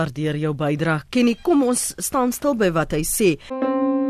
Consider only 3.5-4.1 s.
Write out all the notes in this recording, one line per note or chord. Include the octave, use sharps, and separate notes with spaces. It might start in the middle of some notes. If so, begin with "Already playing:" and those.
Already playing: C4
C4 C#4
C#4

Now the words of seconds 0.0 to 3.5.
Waardeer jou bydrae. Kenny, kom ons staan stil by wat hy sê.